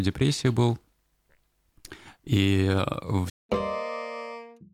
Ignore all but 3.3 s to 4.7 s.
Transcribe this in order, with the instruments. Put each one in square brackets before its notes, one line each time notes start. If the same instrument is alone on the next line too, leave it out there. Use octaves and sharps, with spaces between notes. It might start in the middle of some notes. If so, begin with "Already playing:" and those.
[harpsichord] G2 [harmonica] A#3 [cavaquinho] C5 D5 D#5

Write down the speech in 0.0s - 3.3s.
депрессии был. И э, в